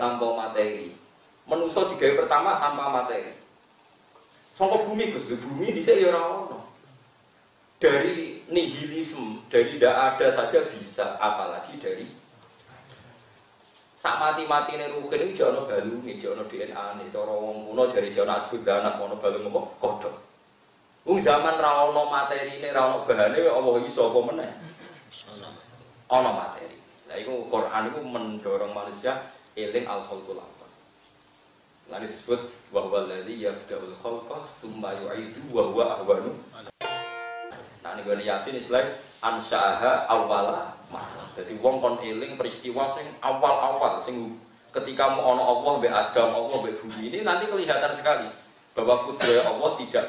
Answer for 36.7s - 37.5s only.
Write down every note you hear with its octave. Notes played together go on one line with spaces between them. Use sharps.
F4 A#4